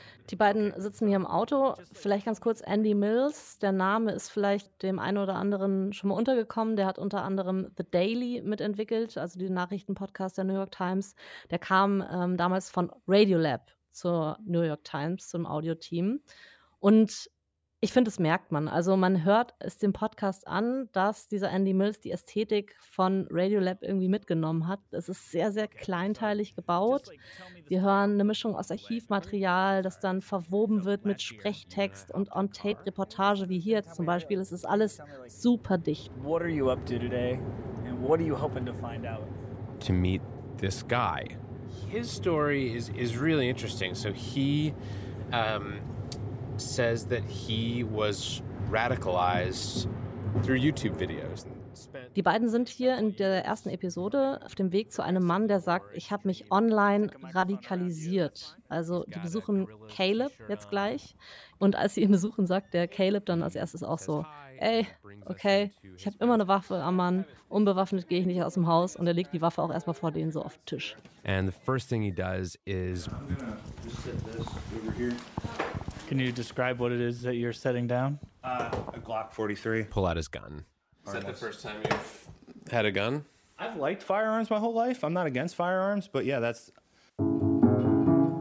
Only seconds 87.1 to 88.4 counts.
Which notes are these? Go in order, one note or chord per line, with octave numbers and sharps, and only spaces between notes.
A2 C#3
A2 C#3
G#2 B2
A2 C#3
C#3 E3